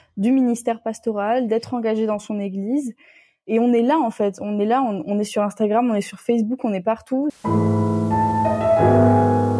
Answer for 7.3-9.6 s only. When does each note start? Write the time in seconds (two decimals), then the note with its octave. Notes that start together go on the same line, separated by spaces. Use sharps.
7.44 G#2 E3 A3 B5
8.11 A5
8.27 A5
8.45 D#5
8.61 E5
8.76 G#2 D#3 F#3 B3 G#5